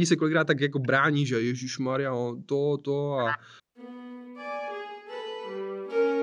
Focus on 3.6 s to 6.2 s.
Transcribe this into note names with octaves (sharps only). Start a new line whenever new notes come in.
B3
D5 G#5
G#4
A4 B4
G3
C#4 A#4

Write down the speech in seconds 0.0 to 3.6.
se kolikrát tak jako brání, že Ježíš Maria, to, to a,